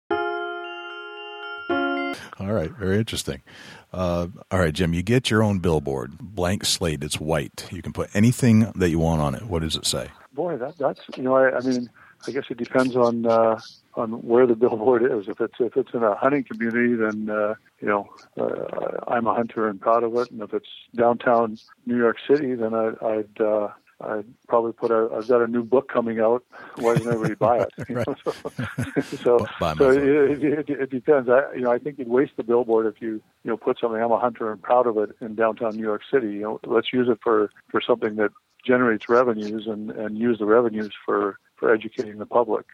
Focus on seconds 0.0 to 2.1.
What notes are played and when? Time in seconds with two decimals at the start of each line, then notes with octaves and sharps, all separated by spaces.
0.10 F4 G#4 F6
0.38 F6
0.64 F7
0.90 F6
1.17 F7
1.43 F6
1.70 C#4 F4 F6
1.97 C7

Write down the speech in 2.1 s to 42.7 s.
All right. Very interesting. Uh, all right, Jim, you get your own billboard, blank slate. It's white. You can put anything that you want on it. What does it say? Boy, that that's you know, I, I mean, I guess it depends on uh, on where the billboard is. If it's if it's in a hunting community, then uh, you know, uh, I'm a hunter and proud of it. And if it's downtown New York City, then I, I'd uh, I'd probably put a. I've got a new book coming out. Why doesn't everybody buy it? Know, so, so, so it, it, it depends. I, you know, I think you'd waste the billboard if you you know put something. I'm a hunter and proud of it in downtown New York City. You know, let's use it for for something that generates revenues and and use the revenues for for educating the public.